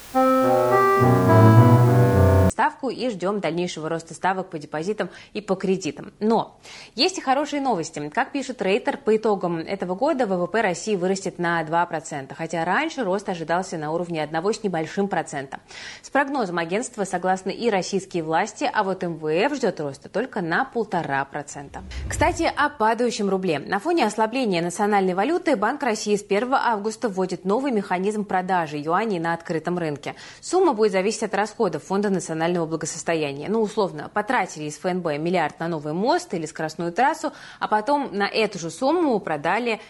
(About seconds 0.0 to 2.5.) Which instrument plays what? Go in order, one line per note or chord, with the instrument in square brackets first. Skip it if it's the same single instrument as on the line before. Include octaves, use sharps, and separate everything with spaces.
[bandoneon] C4
B2
G4
[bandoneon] F#2 [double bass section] B2
[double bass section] A2 [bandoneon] E4
[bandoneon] G2 [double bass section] B2
[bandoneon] G2
[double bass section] F#2 [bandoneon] C3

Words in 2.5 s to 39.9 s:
ставку и ждем дальнейшего роста ставок по депозитам и по кредитам. Но есть и хорошие новости. Как пишет Рейтер, по итогам этого года ВВП России вырастет на 2%, хотя раньше рост ожидался на уровне 1 с небольшим процента. С прогнозом агентства согласны и российские власти, а вот МВФ ждет роста только на полтора процента. Кстати, о падающем рубле. На фоне ослабления национальной валюты Банк России с 1 августа вводит новый механизм продажи юаней на открытом рынке. Сумма будет зависеть от расходов Фонда национального благосостояния. Ну, условно, потратили из ФНБ миллиард на новый мост или скоростную трассу, а потом на эту же сумму продали